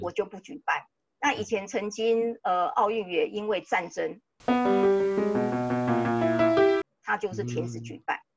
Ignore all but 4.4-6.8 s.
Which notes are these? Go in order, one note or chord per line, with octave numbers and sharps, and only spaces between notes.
B3
G3
G4
G3
G#3
B2
B2
B2
A#2
A#2
E4
E4
G4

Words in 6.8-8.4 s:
它就是停止举办。